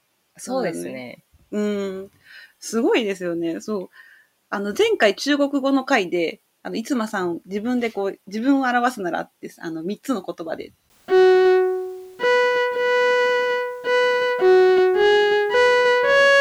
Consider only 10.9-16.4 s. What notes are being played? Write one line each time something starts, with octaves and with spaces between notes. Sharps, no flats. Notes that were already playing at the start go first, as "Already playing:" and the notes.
F#4
B4
B4
B4
F#4
G#4
B4
C#5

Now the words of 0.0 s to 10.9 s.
そうですね。うん、すごいですよね。そう。あの、前回中国語の回で、あの、いつまさん、自分でこう、自分を表すならって、あの、三つの言葉で、